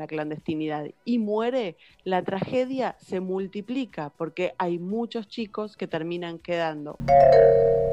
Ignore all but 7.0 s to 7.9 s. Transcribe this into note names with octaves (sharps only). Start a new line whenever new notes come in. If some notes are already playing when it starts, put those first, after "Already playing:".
Already playing: C#3 F3 A#3
C#5 F5
C5 E5
A#4 C#5